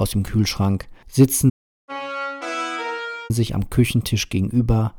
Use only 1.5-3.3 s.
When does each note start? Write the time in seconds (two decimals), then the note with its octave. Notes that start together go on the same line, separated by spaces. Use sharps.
1.90 C#4
2.41 B3 E4
2.79 A#4